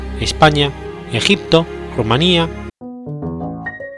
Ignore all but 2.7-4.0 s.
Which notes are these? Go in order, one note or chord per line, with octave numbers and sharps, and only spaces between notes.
B3
D3
E2
A1
A#6
C#5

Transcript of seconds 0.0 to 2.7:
España, Egipto, Rumanía,